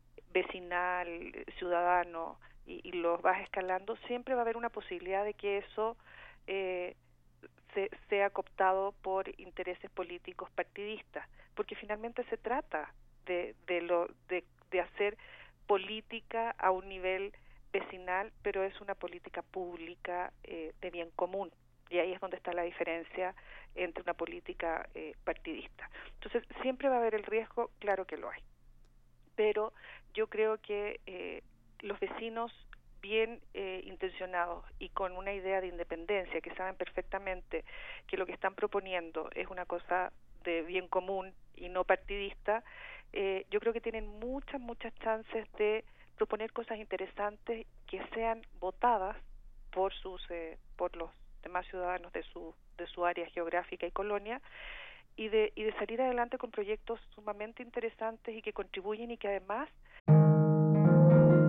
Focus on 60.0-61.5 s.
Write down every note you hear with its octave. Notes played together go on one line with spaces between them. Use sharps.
D#3 G#3
G#3
F3 A#3
A#3 D#4
F4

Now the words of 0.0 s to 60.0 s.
vecinal, ciudadano, y, y, los vas escalando, siempre va a haber una posibilidad de que eso eh, se, sea cooptado por intereses políticos partidistas, porque finalmente se trata de, de, lo, de, de hacer política a un nivel vecinal, pero es una política pública eh, de bien común. Y ahí es donde está la diferencia entre una política eh, partidista. Entonces, siempre va a haber el riesgo, claro que lo hay. Pero yo creo que eh, los vecinos bien eh, intencionados y con una idea de independencia, que saben perfectamente que lo que están proponiendo es una cosa de bien común y no partidista, eh, yo creo que tienen muchas, muchas chances de proponer cosas interesantes que sean votadas por sus, eh, por los demás ciudadanos de su, de su área geográfica y colonia y de, y de salir adelante con proyectos sumamente interesantes y que contribuyen y que además